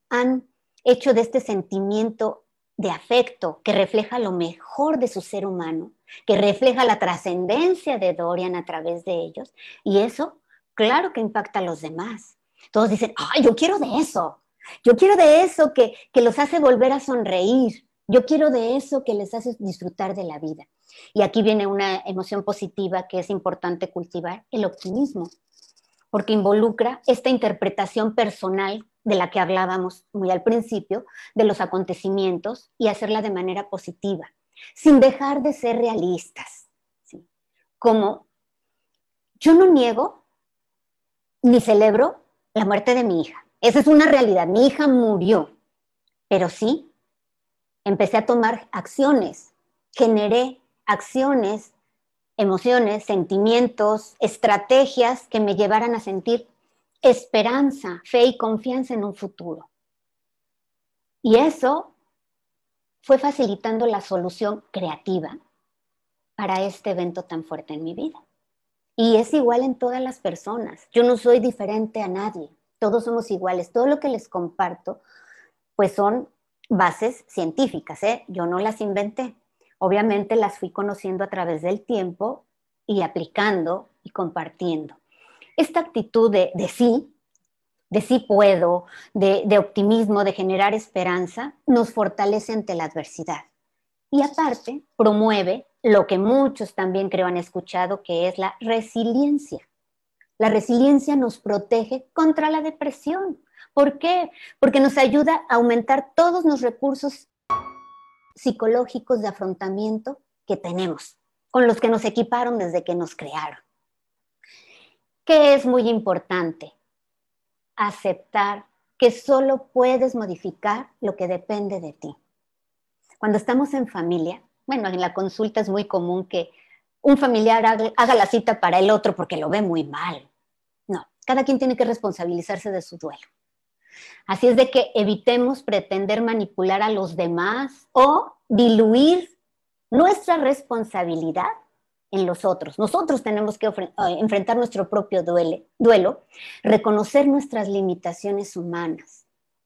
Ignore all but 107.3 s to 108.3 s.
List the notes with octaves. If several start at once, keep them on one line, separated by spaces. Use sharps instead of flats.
C#6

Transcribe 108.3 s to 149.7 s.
psicológicos de afrontamiento que tenemos, con los que nos equiparon desde que nos crearon. ¿Qué es muy importante? Aceptar que solo puedes modificar lo que depende de ti. Cuando estamos en familia, bueno, en la consulta es muy común que un familiar haga, la cita para el otro porque lo ve muy mal. No, cada quien tiene que responsabilizarse de su duelo. Así es de que evitemos pretender manipular a los demás o diluir nuestra responsabilidad en los otros. Nosotros tenemos que eh, enfrentar nuestro propio duelo, reconocer nuestras limitaciones humanas,